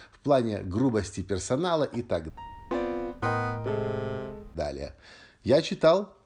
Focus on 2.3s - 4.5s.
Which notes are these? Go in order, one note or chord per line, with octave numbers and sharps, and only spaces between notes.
A#5
B3 C4 F4 D5
A2 B3 A#4 D#5 G5 C6
C3 G#3 G#4 A4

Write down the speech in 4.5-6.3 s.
далее. Я читал,